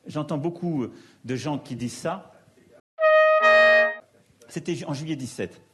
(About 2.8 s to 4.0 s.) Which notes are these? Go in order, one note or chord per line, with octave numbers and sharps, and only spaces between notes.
D#5
A#3 G#4 D#5